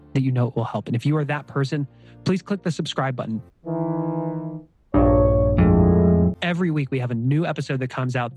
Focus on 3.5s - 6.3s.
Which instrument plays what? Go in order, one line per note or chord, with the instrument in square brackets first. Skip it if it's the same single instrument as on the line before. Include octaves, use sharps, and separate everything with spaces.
[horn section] D#3 E3
[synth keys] A#1 G2 [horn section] C#5
[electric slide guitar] F2 [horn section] A2 G#3